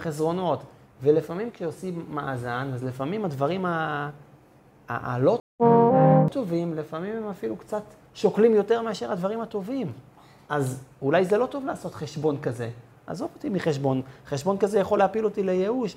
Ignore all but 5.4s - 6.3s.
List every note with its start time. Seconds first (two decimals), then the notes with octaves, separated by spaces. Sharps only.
5.61 D3 F#3 A#3
5.91 D#3 G3 C4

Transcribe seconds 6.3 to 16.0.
טובים, לפעמים הם אפילו קצת שוקלים יותר מאשר הדברים הטובים. אז אולי זה לא טוב לעשות חשבון כזה. עזוב אותי מחשבון. חשבון כזה יכול להפיל אותי לייאוש.